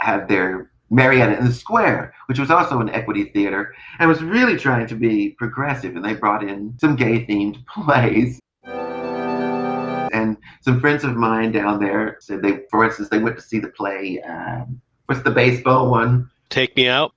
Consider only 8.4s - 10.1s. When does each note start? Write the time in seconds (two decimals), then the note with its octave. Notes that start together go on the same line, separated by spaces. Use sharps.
8.64 E2 C3 G3 B3 G5
8.76 A5
8.88 G5
9.01 A5
9.14 G5
9.26 A5
9.39 G5
9.51 A5
9.63 G5
9.76 A5
9.87 G5